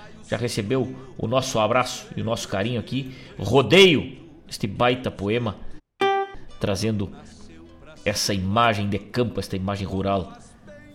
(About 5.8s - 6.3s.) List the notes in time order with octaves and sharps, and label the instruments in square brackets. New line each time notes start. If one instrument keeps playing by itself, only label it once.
[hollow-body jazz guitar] G4